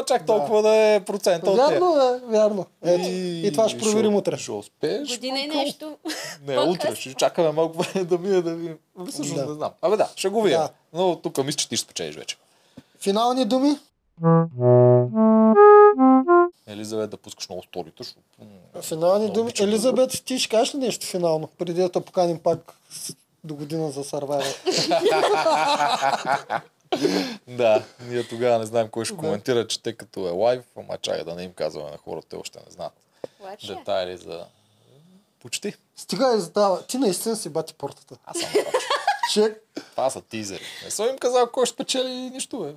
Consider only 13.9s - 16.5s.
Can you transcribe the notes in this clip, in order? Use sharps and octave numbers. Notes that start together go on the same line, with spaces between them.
E3
B2
A3
G#4
C4
F4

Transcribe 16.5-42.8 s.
Елизавет да пускаш много сторите, м, Финални Много думи. обичам да Елизабет, ти ще кажеш ли нещо финално, преди да те поканим пак до година за Survivor? Да, ние тогава не знаем кой ще коментира, че те като е лайв, ама чакай да не им казваме на хората, те още не знаят детайли за... Почти. Стига и задава. Ти наистина си бати портата. Аз съм. Човек, Това са тизери. Не съм им казал кой ще печели нищо, бе.